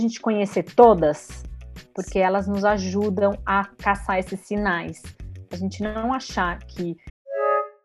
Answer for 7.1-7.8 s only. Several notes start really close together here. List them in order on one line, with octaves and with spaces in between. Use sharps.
C#5 E5 G#4 D5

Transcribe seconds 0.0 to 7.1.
a gente conhecer todas, porque elas nos ajudam a caçar esses sinais. A gente não achar que